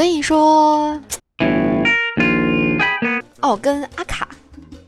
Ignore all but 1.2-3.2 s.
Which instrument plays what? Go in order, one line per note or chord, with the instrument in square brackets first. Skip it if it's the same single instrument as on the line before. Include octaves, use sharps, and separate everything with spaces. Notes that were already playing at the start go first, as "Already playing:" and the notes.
[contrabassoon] G1 [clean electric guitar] A2 E3
[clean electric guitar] A#4
[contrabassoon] A#1 [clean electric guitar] D#2 F4
[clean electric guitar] G#4 G5 B5
A#3 B3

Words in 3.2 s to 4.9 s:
奥跟阿卡，